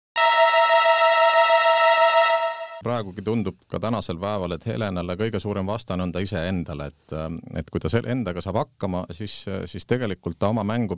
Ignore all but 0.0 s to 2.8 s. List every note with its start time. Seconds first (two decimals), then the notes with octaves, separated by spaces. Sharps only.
0.16 E5 A#5